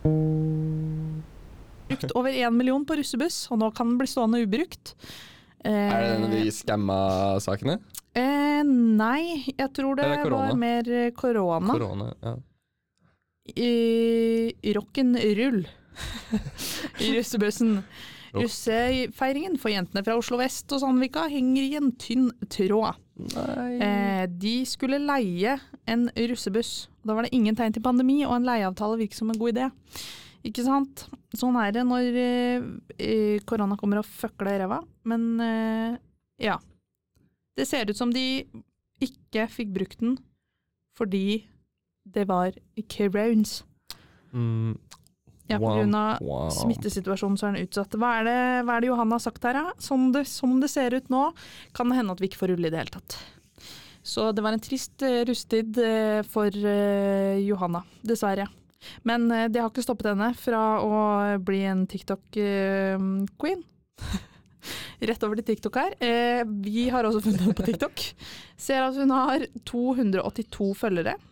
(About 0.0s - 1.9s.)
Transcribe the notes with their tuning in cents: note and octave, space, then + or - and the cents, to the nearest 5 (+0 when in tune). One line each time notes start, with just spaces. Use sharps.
D#3 +10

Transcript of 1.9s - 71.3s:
brukt over én million på russebuss, og nå kan den bli stående ubrukt. Eh, Er det en av de skamma-sakene? eh, nei, jeg tror det, var mer eh, korona. Korona. Ja. i rock'n'rull i russebussen. Russefeiringen for jentene fra Oslo vest og Sandvika henger i en tynn tråd. Eh, de skulle leie en russebuss. Da var det ingen tegn til pandemi, og en leieavtale virker som en god idé. Ikke sant? Sånn er det når eh, eh, korona kommer og deg i ræva. Men eh, ja. Det ser ut som de ikke fikk brukt den fordi det var crowns. Mm. Ja, på Wow. smittesituasjonen så er den utsatt. Hva er det, hva er det Johanna har sagt her, da? Som det, som det ser ut nå, kan det hende at vi ikke får rulle i det hele tatt. Så det var en trist rustid eh, for eh, Johanna, dessverre. Men eh, det har ikke stoppet henne fra å bli en TikTok-queen. Rett over til TikTok her. Eh, vi har også funnet henne på TikTok. Ser at hun har 282 følgere,